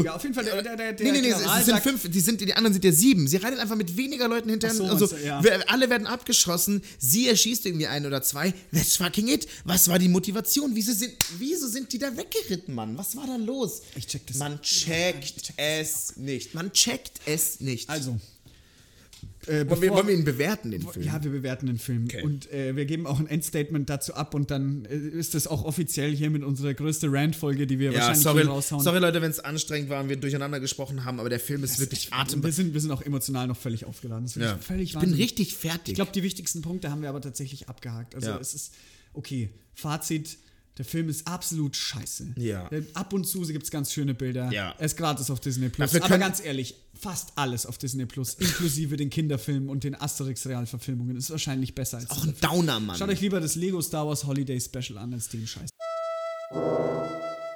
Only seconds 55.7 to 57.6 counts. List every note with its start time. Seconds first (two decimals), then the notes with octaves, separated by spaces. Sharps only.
55.80 E5
56.52 E2 C3 D#3 E5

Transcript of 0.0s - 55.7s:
weniger. Auf jeden Fall, der, der, der, nee, nee, nee, General es sind fünf, die, sind, die anderen sind ja sieben. Sie reitet einfach mit weniger Leuten hinterher. So, also, du, ja. alle werden abgeschossen. Sie erschießt irgendwie einen oder zwei. That's fucking it. Was war die Motivation? Wieso sind, wieso sind die da weggeritten, Mann? Was war da los? Ich check das. Man checkt es nicht. Man checkt es nicht. Also. Äh, wollen, wir, bevor- wollen wir ihn bewerten, den Film? Ja, wir bewerten den Film. Okay. Und äh, wir geben auch ein Endstatement dazu ab und dann äh, ist das auch offiziell hier mit unserer größte Rant-Folge, die wir Ja, wahrscheinlich sorry, hier raushauen. sorry Leute, wenn es anstrengend war und wir durcheinander gesprochen haben, aber der Film ist wirklich Und wir atemberaubend. sind, wir sind auch emotional noch völlig aufgeladen. Das Ja. völlig Ich bin richtig fertig. Ich glaube, die wichtigsten Punkte haben wir aber tatsächlich abgehakt. Also Ja. es ist, okay, Fazit, der Film ist absolut scheiße. Ja. Äh, Ab und zu gibt es ganz schöne Bilder. Ja. Er ist gratis auf Disney Plus. Dafür Aber ganz ehrlich, fast alles auf Disney Plus, inklusive den Kinderfilmen und den Asterix-Realverfilmungen, ist wahrscheinlich besser als auch ein Downer, Mann. Schaut euch lieber das Lego Star Wars Holiday Special an als den Scheiß.